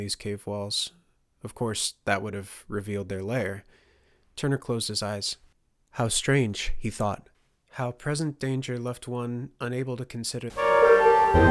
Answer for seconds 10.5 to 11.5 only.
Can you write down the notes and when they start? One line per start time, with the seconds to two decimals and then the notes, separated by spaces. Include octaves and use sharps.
10.57 A#4 C#5 D5
10.82 G3 A#4
10.99 G4 A5
11.34 E2 G#3 C5 G5